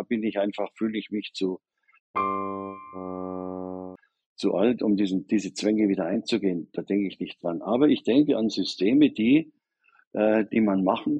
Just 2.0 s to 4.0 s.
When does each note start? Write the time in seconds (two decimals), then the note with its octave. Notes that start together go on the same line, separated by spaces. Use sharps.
2.16 G2 C6 D6
2.94 F#2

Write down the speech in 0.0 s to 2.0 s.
bin ich einfach, fühle ich mich zu,